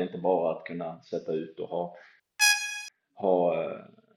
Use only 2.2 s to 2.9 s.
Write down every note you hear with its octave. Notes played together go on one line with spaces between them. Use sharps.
G#5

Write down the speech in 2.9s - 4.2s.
ha eh,